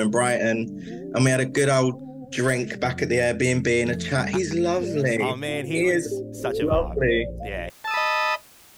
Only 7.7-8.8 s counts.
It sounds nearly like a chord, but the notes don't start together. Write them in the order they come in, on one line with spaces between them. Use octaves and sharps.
A5 E6 D#6 B5 D#5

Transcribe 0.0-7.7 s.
in Brighton, and we had a good old drink back at the Airbnb and a chat. He's lovely. Oh man, he, He is such a vibe. Yeah,